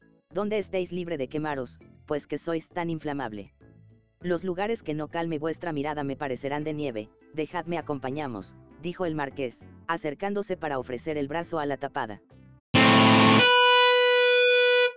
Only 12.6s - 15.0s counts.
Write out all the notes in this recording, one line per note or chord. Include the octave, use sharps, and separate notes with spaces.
A2 C4
B4